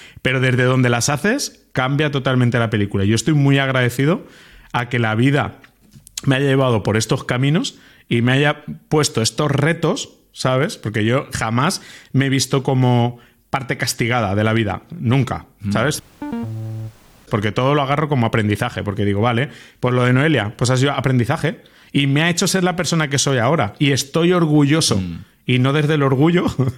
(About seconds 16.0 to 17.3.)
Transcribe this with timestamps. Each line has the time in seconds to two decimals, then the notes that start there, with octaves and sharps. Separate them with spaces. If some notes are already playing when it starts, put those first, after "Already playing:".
16.22 D4
16.32 A#3
16.43 A2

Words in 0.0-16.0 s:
Pero desde donde las haces, cambia totalmente la película. Yo estoy muy agradecido a que la vida me haya llevado por estos caminos y me haya puesto estos retos, ¿sabes? Porque yo jamás me he visto como parte castigada de la vida, nunca, ¿sabes?